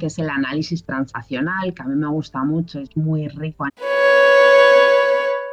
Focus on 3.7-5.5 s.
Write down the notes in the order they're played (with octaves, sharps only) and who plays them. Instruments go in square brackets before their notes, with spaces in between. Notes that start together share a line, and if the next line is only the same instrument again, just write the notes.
[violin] B4 C#5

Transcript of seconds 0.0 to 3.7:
Que es el análisis transaccional, que a mí me gusta mucho, es muy rico a